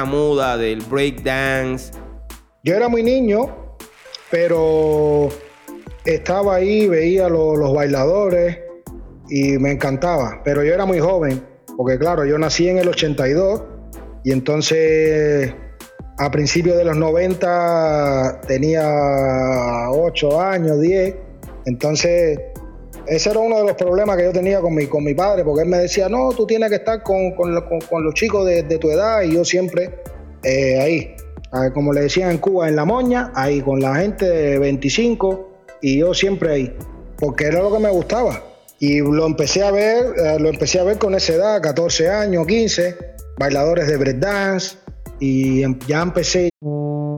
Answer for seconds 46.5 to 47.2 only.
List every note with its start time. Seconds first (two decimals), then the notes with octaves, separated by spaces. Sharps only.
46.64 D3